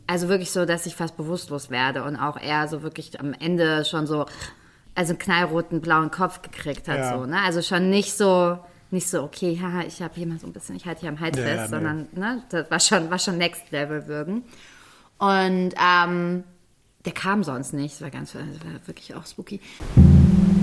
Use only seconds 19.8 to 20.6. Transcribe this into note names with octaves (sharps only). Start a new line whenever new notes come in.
E2 C#3 F3 G3